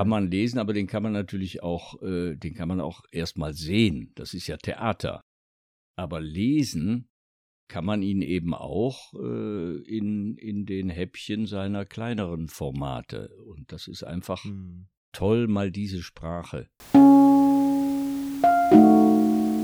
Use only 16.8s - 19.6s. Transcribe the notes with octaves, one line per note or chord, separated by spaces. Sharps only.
C#4
F5
A3 D#4 F#4